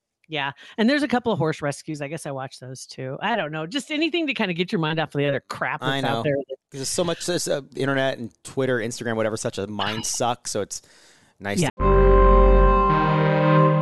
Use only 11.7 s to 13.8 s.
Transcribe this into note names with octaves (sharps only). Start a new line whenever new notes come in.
F#1 G3 C5
D#3